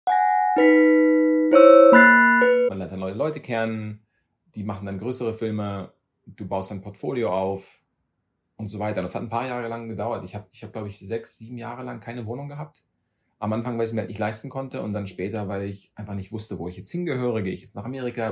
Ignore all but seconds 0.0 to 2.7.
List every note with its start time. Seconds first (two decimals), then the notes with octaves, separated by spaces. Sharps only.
0.07 F#5 G#5 A#6
0.57 D#4 B4 B6
1.51 E4 C5 C#5 E6
1.92 A#3 B5 F#6 A6 C7
2.41 B4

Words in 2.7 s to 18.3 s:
Man lernt dann neue Leute kennen, die machen dann größere Filme, du baust ein Portfolio auf und so weiter. Das hat ein paar Jahre lang gedauert. Ich habe, ich hab, glaube ich, sechs, sieben Jahre lang keine Wohnung gehabt. Am Anfang, weil ich es mir halt nicht leisten konnte und dann später, weil ich einfach nicht wusste, wo ich jetzt hingehöre. Gehe ich jetzt nach Amerika?